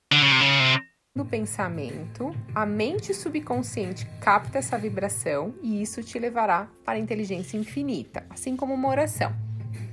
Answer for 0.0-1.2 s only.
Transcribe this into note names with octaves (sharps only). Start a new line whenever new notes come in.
D3
C#3
C3
C#3
C3